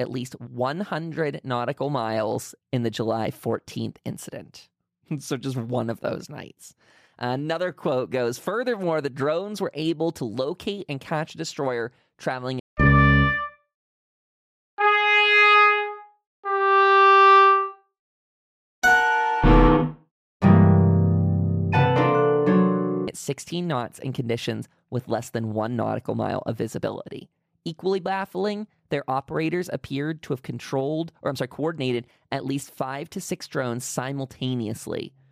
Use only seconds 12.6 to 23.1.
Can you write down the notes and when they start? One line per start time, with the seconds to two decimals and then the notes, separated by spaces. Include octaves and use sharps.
12.79 C#2 D5
14.80 G#4
16.46 G4
18.84 A#4 F#5 A5
19.44 E1 D#3 A#3 B3 A4
20.42 G2 C3 E3 G3 G#3 A#3
21.72 C3 B4 F#5 A5 D#7
21.96 D4 F4 A4 A#4 C5 D5
22.14 F#6
22.46 F#3 D4 C5 C#5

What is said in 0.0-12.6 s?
at least 100 nautical miles in the july 14th incident so just one of those nights. Another quote goes Furthermore, the drones were able to locate and catch a destroyer traveling